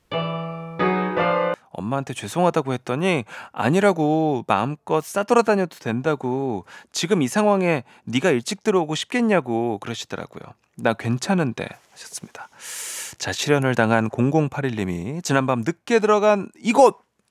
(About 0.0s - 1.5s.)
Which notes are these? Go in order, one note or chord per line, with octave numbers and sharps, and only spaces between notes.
E3 D5
F#3 D#4 F#4 G#4 B4
F3 B4 C5 D5 F5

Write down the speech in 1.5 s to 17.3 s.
엄마한테 죄송하다고 했더니 아니라고 마음껏 싸돌아다녀도 된다고 지금 이 상황에 네가 일찍 들어오고 싶겠냐고 그러시더라고요. 나 괜찮은데 하셨습니다. 자 실현을 당한 0081님이 지난밤 늦게 들어간 이곳